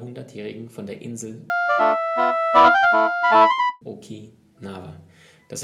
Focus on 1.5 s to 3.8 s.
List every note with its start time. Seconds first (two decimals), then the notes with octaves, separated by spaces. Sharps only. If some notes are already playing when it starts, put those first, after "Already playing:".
Already playing: F5
1.69 D5
1.78 A3 D4 F4 E5
2.17 B3 F4
2.54 B3 E4 D5
2.64 F5
2.74 G5
2.83 F5
2.93 A3 E4
3.23 B5
3.31 A3 E4 A5
3.41 B5
3.50 C6
3.59 B5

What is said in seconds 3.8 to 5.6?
Okinawa. Das